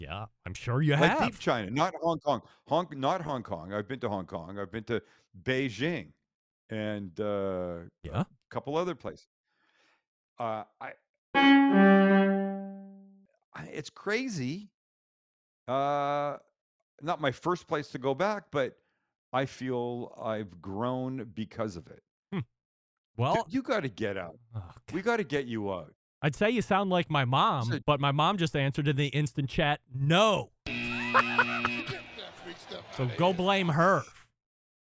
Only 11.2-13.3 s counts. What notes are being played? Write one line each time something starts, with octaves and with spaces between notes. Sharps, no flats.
C#4
G3